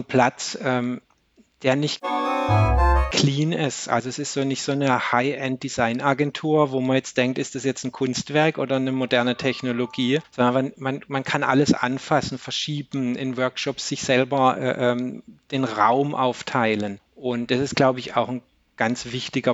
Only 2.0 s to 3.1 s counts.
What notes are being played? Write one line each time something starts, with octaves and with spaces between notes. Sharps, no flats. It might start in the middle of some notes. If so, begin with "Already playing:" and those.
B3 D4 F#4 C#5
C4 D#6
G#2 B3 E4 G#5
C2
F4 C5 A5
C#5 D#5